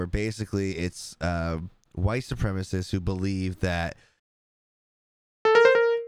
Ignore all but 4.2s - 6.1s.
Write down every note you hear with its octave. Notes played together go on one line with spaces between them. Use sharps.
A4
A#4
C5
A#4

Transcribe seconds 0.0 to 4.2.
basically it's uh, white supremacists who believe that